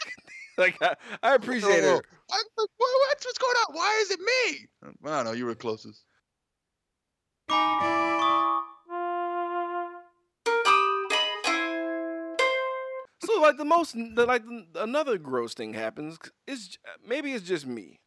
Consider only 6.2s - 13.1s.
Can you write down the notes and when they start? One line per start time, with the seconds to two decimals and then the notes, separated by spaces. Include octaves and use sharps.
7.50 D#4 G#5 B5 D6
7.81 E4 D5
8.19 C#6 D#6
8.88 F4
10.46 A#4
10.65 G4 B5 D#6 E6
11.10 G#4 D#5 B5
11.44 E4 C5 G#5
12.39 C5